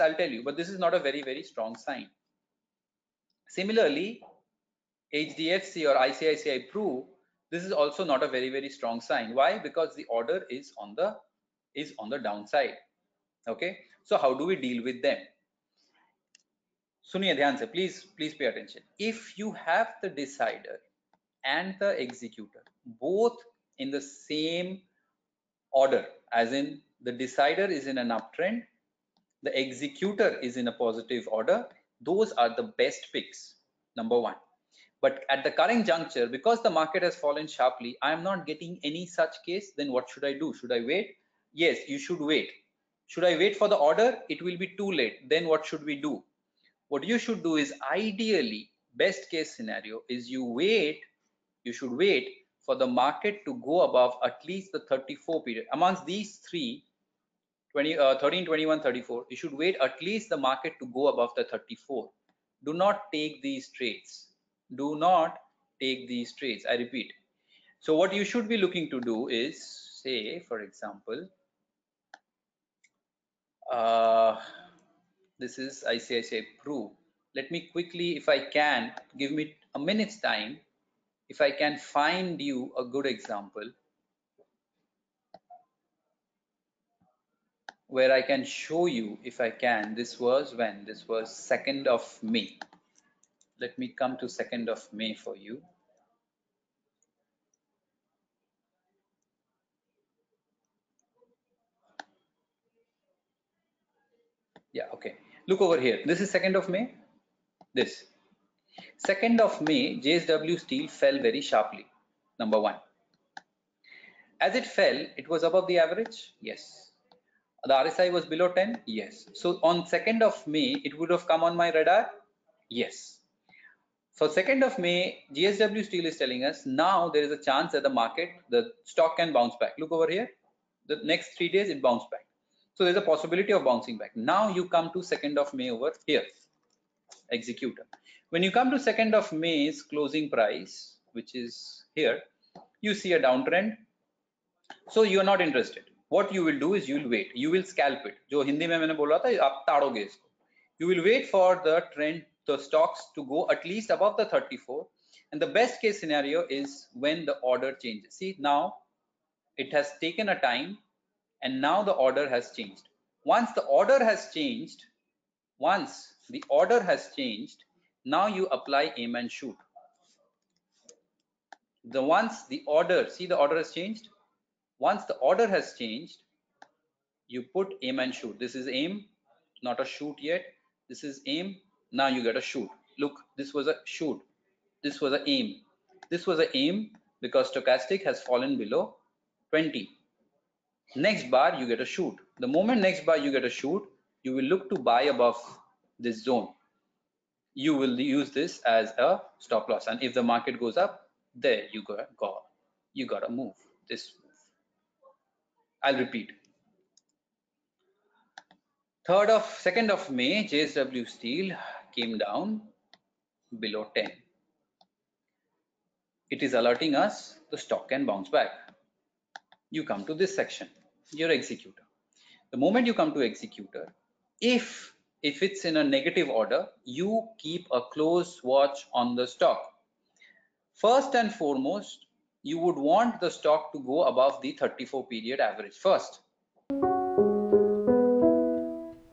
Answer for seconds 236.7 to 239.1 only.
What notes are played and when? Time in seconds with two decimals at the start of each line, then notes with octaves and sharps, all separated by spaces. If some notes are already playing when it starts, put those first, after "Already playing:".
Already playing: C#4
236.82 F#4
237.18 G#3
237.52 G#3
237.87 B3
238.22 E4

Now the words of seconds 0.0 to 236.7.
I'll tell you but this is not a very very strong sign. Similarly hdfc or icici pru this is also not a very very strong sign. Why? Because the order is on the is on the downside. Okay? So how do we deal with them? Suniya dhyan se please please pay attention. If you have the decider and the executor both in the same order as in the decider is in an uptrend the executor is in a positive order those are the best picks number 1 but at the current juncture because the market has fallen sharply i am not getting any such case then what should i do? Should i wait? Yes you should wait. Should i wait for the order? It will be too late. Then what should we do? What you should do is ideally best case scenario is you wait you should wait for the market to go above at least the 34 period. Amongst these three 20 uh, 13 21 34 you should wait at least the market to go above the 34 do not take these trades. Do not take these trades. I repeat. So what you should be looking to do is say for example uh, this is ICICI Pru. Let me quickly, if I can, give me a minute's time. If I can find you a good example. where I can show you if I can. This was when? This was 2nd of May. Let me come to 2nd of May for you. Yeah, okay. Look over here. This is 2nd of May. This. 2nd of May, JSW Steel fell very sharply. Number one. As it fell, it was above the average. Yes the RSI was below 10? Yes. So on 2nd of May, it would have come on my radar? Yes. So 2nd of May, JSW Steel is telling us now there is a chance that the market, the stock can bounce back. Look over here. The next three days it bounced back. So there's a possibility of bouncing back. Now you come to 2nd of May over here, executor. When you come to 2nd of May's closing price, which is here, you see a downtrend. So you are not interested what you will do is you will wait you will scalp it जो हिंदी में मैंने बोला था आप ताड़ोगे इसको you will wait for the trend the stocks to go at least above the 34 and the best case scenario is when the order changes see now it has taken a time and now the order has changed once the order has changed once the order has changed now you apply aim and shoot the once the order see the order has changed once the order has changed, you put aim and shoot. This is aim, not a shoot yet. This is aim. Now you get a shoot. Look, this was a shoot. This was a aim. This was a aim because stochastic has fallen below 20. Next bar, you get a shoot. The moment next bar you get a shoot, you will look to buy above this zone. You will use this as a stop loss. And if the market goes up, there you go, go you gotta move this I'll repeat. 3rd of 2nd of May, JSW Steel came down below 10. It is alerting us the stock can bounce back. You come to this section, your executor. The moment you come to executor, if if it's in a negative order, you keep a close watch on the stock. First and foremost, you would want the stock to go above the 34 period average first.